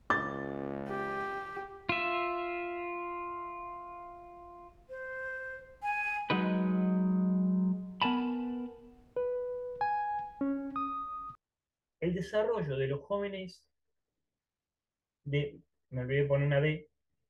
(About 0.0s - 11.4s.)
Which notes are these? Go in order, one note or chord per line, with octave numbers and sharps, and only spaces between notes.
C#2 D6 A6
G4
F4 E5
C5
G#5
F#3 G#3 D#4 B4
B3 A#4 G#5 A5 B5
B4
G#5
C#4
D#6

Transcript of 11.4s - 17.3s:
el desarrollo de los jóvenes de, me olvidé poner una D,